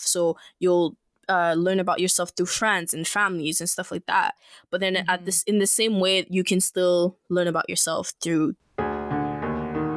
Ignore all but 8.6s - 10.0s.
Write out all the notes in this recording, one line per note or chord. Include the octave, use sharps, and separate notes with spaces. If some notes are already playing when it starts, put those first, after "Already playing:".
D2 G#4
D3
D#2
D#3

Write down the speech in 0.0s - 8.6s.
So you'll uh, learn about yourself through friends and families and stuff like that. But then at this in the same way you can still learn about yourself through